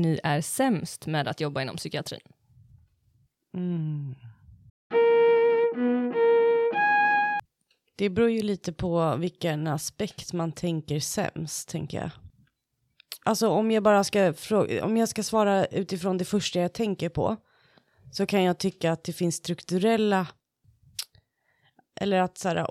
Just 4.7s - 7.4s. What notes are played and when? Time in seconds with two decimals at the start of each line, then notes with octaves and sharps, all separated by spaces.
4.92 A#4
5.75 B3
6.14 A#4
6.74 G#5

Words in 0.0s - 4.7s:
ni är sämst med att jobba inom psykiatrin? Mm.